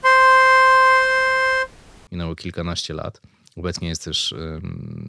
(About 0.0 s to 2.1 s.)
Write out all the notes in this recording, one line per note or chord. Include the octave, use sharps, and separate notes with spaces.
C5 C6